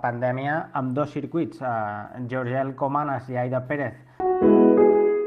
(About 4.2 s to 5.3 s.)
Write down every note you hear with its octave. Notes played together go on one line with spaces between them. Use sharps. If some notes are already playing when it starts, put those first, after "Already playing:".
Already playing: F#4
G#3 B3 E4 B4
G#4